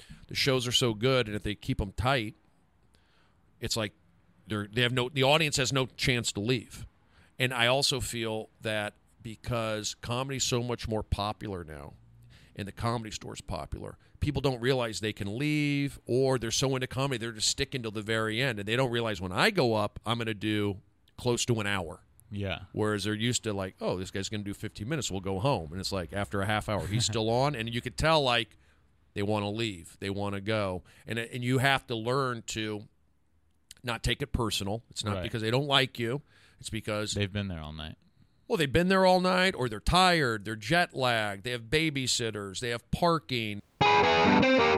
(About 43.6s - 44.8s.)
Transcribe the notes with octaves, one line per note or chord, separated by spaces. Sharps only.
G#4 B4
E3 G#4
G2 B2
C4 C5
A#3 G4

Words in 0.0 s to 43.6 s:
the shows are so good, and if they keep them tight, it's like they're they have no the audience has no chance to leave. And I also feel that because comedy's so much more popular now, and the comedy store's popular, people don't realize they can leave, or they're so into comedy they're just sticking till the very end, and they don't realize when I go up, I'm going to do close to an hour. Yeah. Whereas they're used to like, oh, this guy's going to do 15 minutes, we'll go home, and it's like after a half hour, he's still on, and you could tell like they want to leave, they want to go, and and you have to learn to not take it personal. It's not Right. because they don't like you; it's because They've been there all night. well, they've been there all night, or they're tired, they're jet lagged, they have babysitters, they have parking.